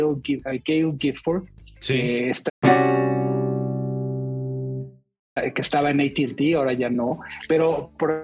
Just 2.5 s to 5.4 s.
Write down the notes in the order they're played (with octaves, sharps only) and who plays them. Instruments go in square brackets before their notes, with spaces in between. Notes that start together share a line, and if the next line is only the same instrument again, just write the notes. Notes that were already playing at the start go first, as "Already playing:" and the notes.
[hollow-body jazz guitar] C2 G3 C#4 F#4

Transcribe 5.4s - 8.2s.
estaba en ATT, ahora ya no. Pero,